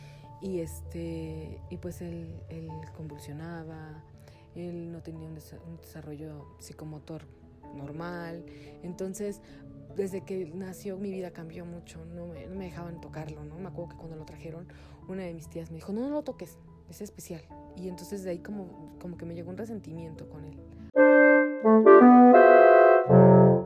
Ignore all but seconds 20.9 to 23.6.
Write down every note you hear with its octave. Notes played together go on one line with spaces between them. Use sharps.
D4 C5
A3
A3 D4 F4 G4
B3
F4 F#4 G#4 B4 C5 E5
F2 C3 F#3